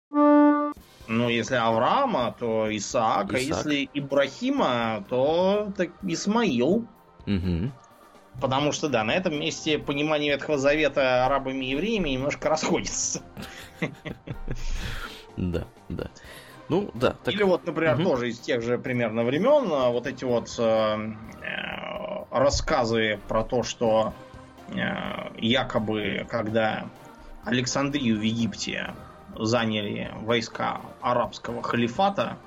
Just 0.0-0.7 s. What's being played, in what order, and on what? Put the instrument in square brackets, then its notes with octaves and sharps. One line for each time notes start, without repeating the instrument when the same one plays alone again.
[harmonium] D4